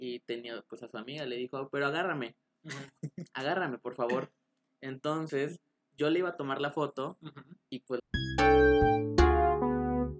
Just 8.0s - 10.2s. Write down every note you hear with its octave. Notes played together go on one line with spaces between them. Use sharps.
C2 G#6
D4 A4 C#5 G5
A2
D2 F4 F#4 G#4 D5
B3